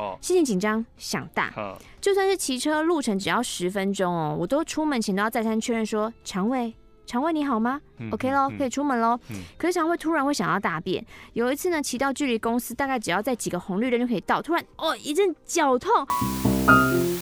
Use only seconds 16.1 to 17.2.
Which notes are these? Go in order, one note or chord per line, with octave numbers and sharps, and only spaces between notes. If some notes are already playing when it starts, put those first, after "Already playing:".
Already playing: B5 C#6
C2
C2
C3 D#6 F6
F3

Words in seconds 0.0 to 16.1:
心情紧张，想大。Oh. 就算是骑车路程只要十分钟哦，我都出门前都要再三确认说：肠胃，肠胃你好吗？嗯，OK 咯，可以出门喽。嗯，可是肠胃突然会想要大便。有一次呢，骑到距离公司大概只要在几个红绿灯就可以到，突然哦一阵绞痛，